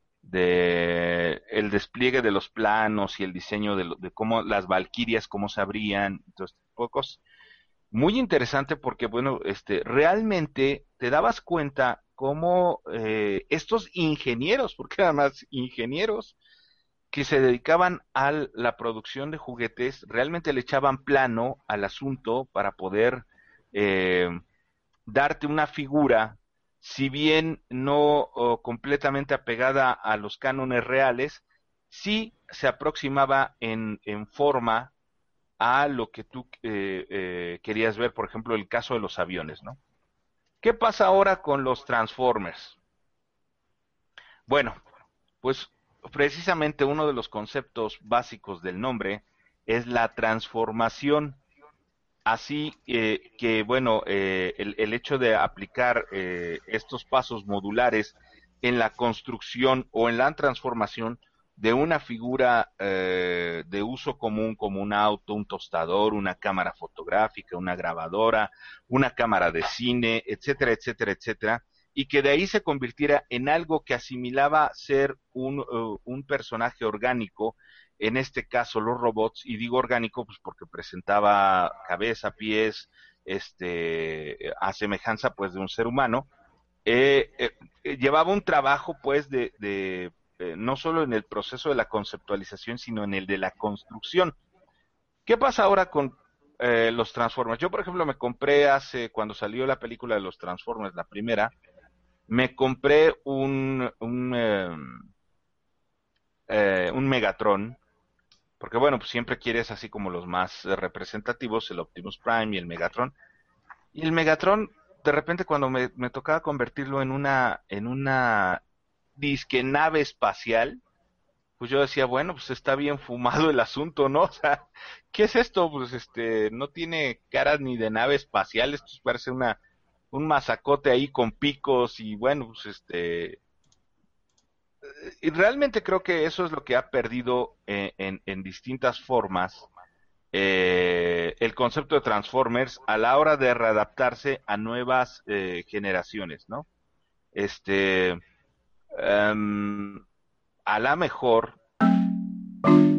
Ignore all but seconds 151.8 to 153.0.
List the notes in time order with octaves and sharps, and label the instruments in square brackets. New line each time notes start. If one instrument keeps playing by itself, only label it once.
[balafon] F#3 A3 C4
D#3 G3 B3 D4 F4